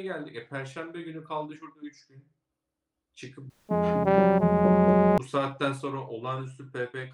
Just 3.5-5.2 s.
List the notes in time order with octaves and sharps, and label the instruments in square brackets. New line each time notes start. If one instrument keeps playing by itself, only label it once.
[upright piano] F2 [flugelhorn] G#3
[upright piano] C#3
[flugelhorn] G3
[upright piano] F#3
[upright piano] F1 [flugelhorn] G#3
[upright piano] F#3
F#3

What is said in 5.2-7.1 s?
bu saatten sonra olağanüstü PPK